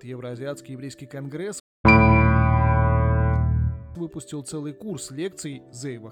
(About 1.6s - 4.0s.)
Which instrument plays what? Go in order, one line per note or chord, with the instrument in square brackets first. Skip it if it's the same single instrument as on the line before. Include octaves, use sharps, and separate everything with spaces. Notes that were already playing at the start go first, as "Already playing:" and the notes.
[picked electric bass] D#1 [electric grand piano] A2 B5 D7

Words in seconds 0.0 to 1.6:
Евроазиатский еврейский конгресс